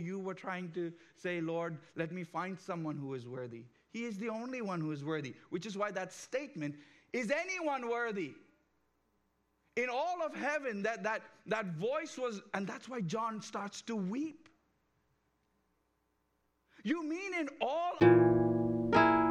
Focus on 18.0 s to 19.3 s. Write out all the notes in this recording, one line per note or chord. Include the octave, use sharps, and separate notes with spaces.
A#2 E3
E4 G#4 A#4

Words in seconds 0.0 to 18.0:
you were trying to say, Lord, let me find someone who is worthy. He is the only one who is worthy, which is why that statement is anyone worthy? In all of heaven, that, that, that voice was, and that's why John starts to weep. You mean in all